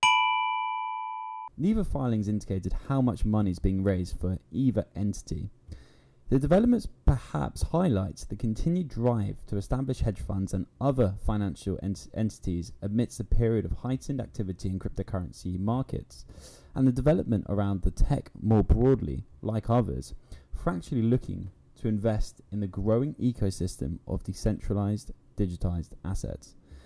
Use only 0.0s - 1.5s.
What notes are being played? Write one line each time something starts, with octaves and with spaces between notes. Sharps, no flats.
A5 B5 D7 F#7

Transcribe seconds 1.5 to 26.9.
Neither filings indicated how much money is being raised for either entity. The developments perhaps highlight the continued drive to establish hedge funds and other financial ent- entities amidst a period of heightened activity in cryptocurrency markets, and the development around the tech more broadly, like others, for looking to invest in the growing ecosystem of decentralized, digitized assets.